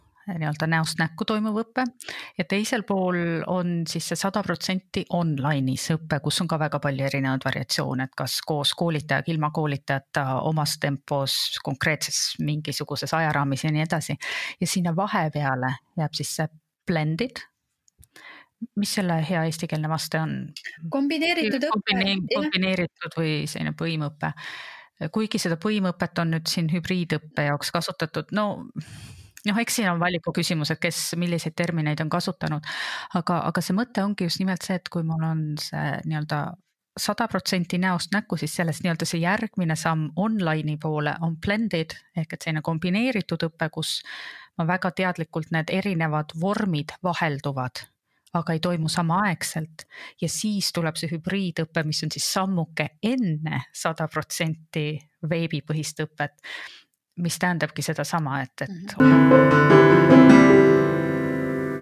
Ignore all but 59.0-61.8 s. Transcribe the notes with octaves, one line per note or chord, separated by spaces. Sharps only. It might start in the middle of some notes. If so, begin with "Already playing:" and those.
Already playing: D3 C4
E3
D3 C5
D3
E3 G4
F3
E3 C4
G3
G4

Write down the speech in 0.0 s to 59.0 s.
nii-öelda näost näkku toimuv õpe ja teisel pool on siis see sada protsenti online'is õpe, kus on ka väga palju erinevaid variatsioone, et kas koos koolitajaga, ilma koolitajata, omas tempos, konkreetses mingisuguses ajaraamis ja nii edasi. ja sinna vahepeale jääb siis see blended mis selle hea eestikeelne vaste on? kombineeritud õpe. kombineeritud või selline põimõpe. kuigi seda põimõpet on nüüd siin hübriidõppe jaoks kasutatud, no noh, eks siin on valiku küsimus, et kes milliseid termineid on kasutanud, aga, aga see mõte ongi just nimelt see, et kui mul on see nii-öelda sada protsenti näost näkku, siis sellest nii-öelda see järgmine samm online'i poole on blended ehk et selline kombineeritud õpe, kus ma väga teadlikult need erinevad vormid vahelduvad aga ei toimu samaaegselt. ja siis tuleb see hübriidõpe, mis on siis sammuke enne sada protsenti veebipõhist õpet mis tähendabki sedasama, et, et mhm.